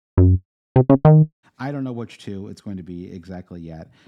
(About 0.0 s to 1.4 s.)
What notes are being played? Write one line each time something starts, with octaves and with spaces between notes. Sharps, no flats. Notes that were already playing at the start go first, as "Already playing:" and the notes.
F#2
C3
C#3
D#3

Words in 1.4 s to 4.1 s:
I don't know which two it's going to be exactly yet.